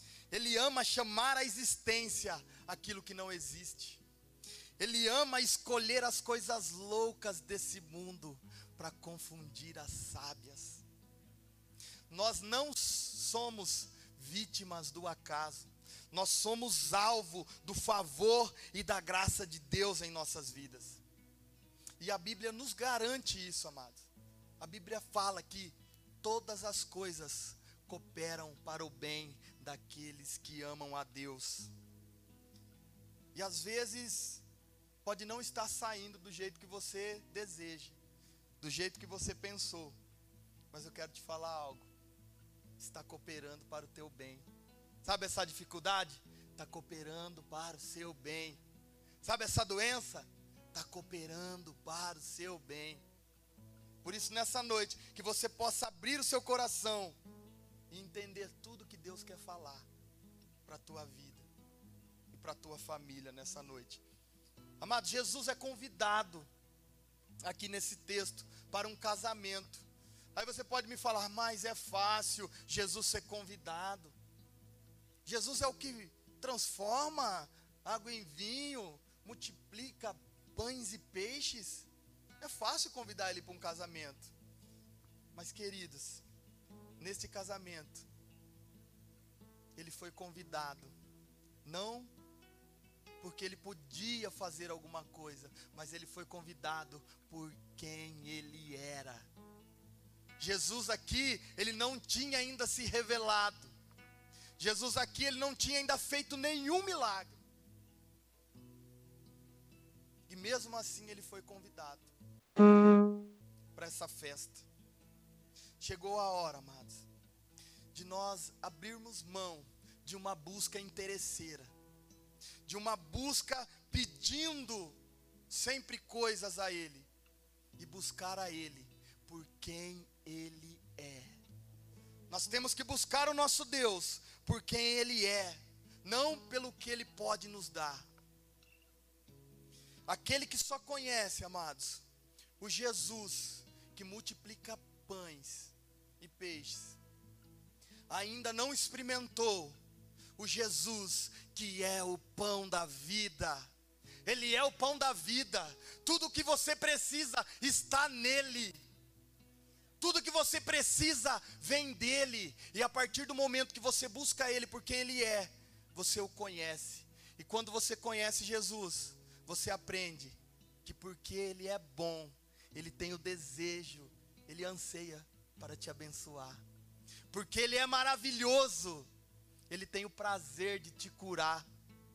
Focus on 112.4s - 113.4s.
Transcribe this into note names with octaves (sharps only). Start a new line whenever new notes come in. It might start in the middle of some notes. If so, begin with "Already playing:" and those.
G#3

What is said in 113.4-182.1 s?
para essa festa. Chegou a hora, amados, de nós abrirmos mão de uma busca interesseira, de uma busca pedindo sempre coisas a Ele, e buscar a Ele por quem Ele é. Nós temos que buscar o nosso Deus por quem Ele é, não pelo que Ele pode nos dar. Aquele que só conhece, amados, o Jesus que multiplica pães e peixes, ainda não experimentou o Jesus que é o pão da vida. Ele é o pão da vida. Tudo o que você precisa está nele. Tudo que você precisa vem dele. E a partir do momento que você busca ele por quem ele é, você o conhece. E quando você conhece Jesus, você aprende que porque ele é bom, ele tem o desejo, ele anseia para te abençoar. Porque ele é maravilhoso, ele tem o prazer de te curar.